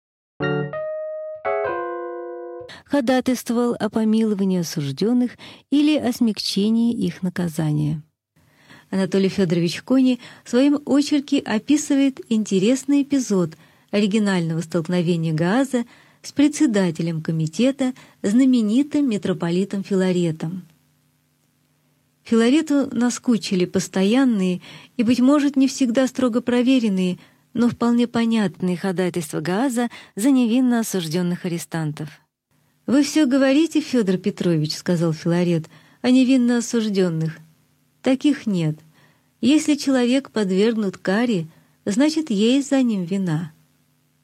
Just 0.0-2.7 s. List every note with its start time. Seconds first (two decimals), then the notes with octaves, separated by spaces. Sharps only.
0.40 D3 F#3 F6 A#6
0.73 D#5
1.45 G#4 C#5 E5 F#5
1.64 F4 B4 C5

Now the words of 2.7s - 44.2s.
ходатайствовал о помиловании осужденных или о смягчении их наказания. Анатолий Федорович Кони в своем очерке описывает интересный эпизод оригинального столкновения Гааза с председателем комитета, знаменитым митрополитом Филаретом. Филарету наскучили постоянные и, быть может, не всегда строго проверенные, но вполне понятные ходатайства Гааза за невинно осужденных арестантов. «Вы все говорите, Федор Петрович»,— сказал Филарет,— «о невинно осужденных. Таких нет. Если человек подвергнут каре, значит, есть за ним вина».